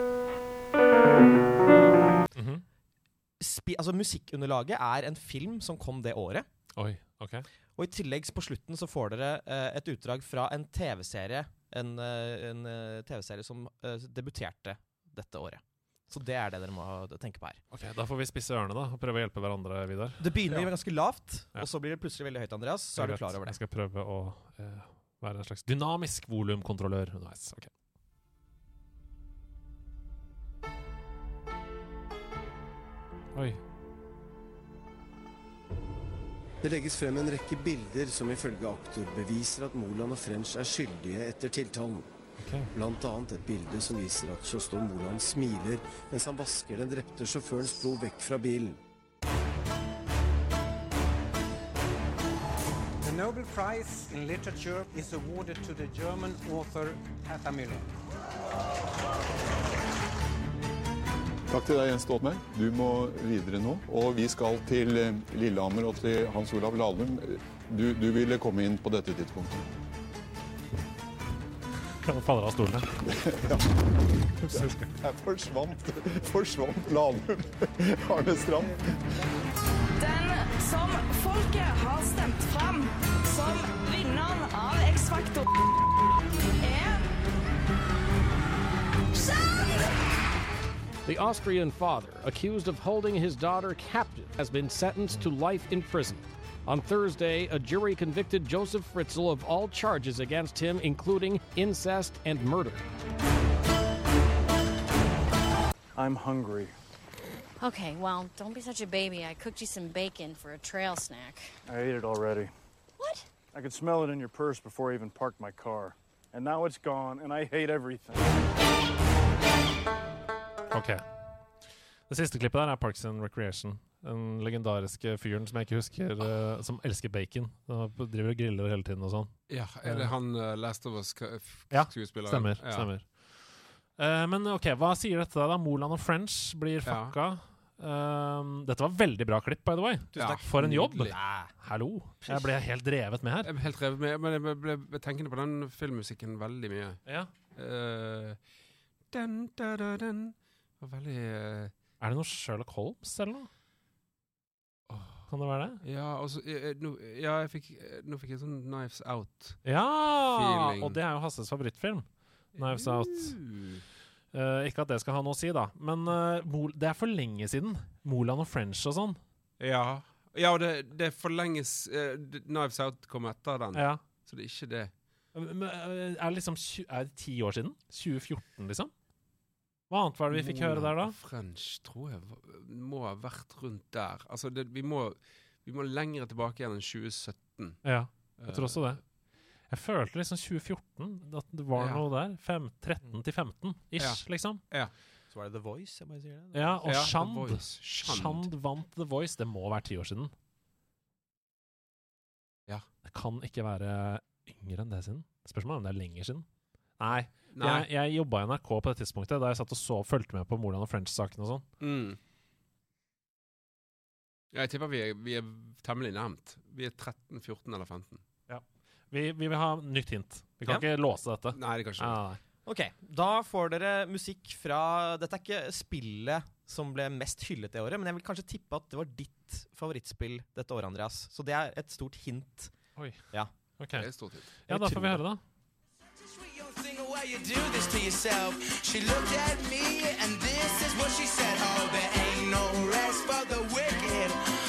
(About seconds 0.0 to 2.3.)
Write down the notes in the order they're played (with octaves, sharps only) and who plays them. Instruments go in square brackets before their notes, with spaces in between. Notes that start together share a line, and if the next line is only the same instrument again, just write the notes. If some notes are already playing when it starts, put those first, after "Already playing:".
Already playing: [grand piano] B3
D4
B3
A#3
D3
[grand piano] B2 [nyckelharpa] B3
[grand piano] B2
F#3
[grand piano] F3 [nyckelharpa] D4
[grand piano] F3
F#3
F3